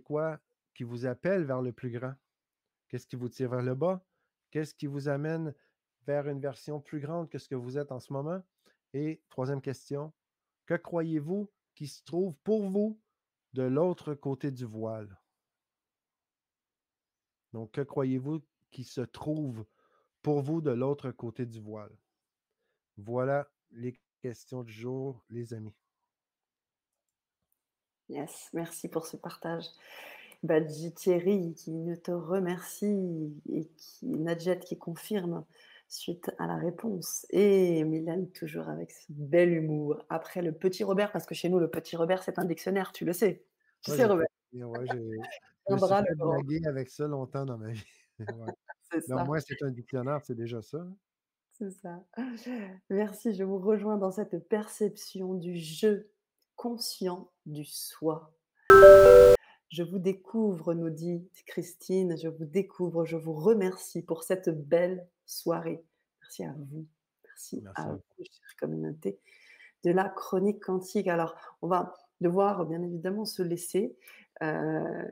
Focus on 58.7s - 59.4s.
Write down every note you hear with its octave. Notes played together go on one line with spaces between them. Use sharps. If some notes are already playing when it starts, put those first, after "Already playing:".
Already playing: G4 E6 G6
D5
B4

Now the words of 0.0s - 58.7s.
quoi qui vous appelle vers le plus grand? Qu'est-ce qui vous tire vers le bas? Qu'est-ce qui vous amène vers une version plus grande que ce que vous êtes en ce moment? Et troisième question, que croyez-vous qui se trouve pour vous de l'autre côté du voile? Donc, que croyez-vous qui se trouve pour vous de l'autre côté du voile? Voilà les questions du jour, les amis. Yes, merci pour ce partage. Badji Thierry qui te remercie et qui Nadjet qui confirme suite à la réponse. Et Milan toujours avec ce bel humour. Après le petit Robert, parce que chez nous le petit Robert c'est un dictionnaire, tu le sais. Tu sais Robert. Ouais, j'ai un avec ça longtemps dans ma vie. ouais. moi c'est un dictionnaire, c'est déjà ça. C'est ça. Merci, je vous rejoins dans cette perception du jeu conscient du soi.